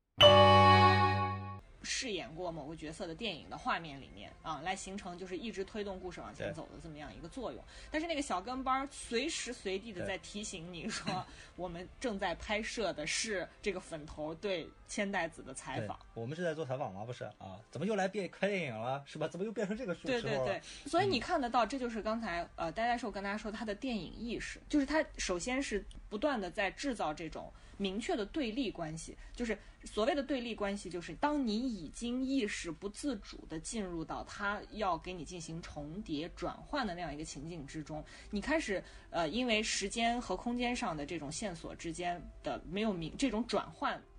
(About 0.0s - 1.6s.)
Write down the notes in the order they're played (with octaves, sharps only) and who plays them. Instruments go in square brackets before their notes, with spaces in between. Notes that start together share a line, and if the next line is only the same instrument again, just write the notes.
[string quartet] G2 F#4 G#5 [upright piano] D5 F#7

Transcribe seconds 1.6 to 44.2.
饰演过某个角色的电影的画面里面啊，来形成就是一直推动故事往前走的这么样一个作用。但是那个小跟班儿随时随地的在提醒你说，我们正在拍摄的是这个粉头对千代子的采访。，我们是在做采访吗？不是啊，怎么又来变拍电影了？是吧？怎么又变成这个时对对时候了对，所以你看得到，这就是刚才呃呆呆兽跟大家说他的电影意识，就是他首先是不断的在制造这种明确的对立关系，就是所谓的对立关系，就是当你已经意识不自主的进入到他要给你进行重叠转换的那样一个情境之中，你开始呃因为时间和空间上的这种线索之间的没有明这种转换。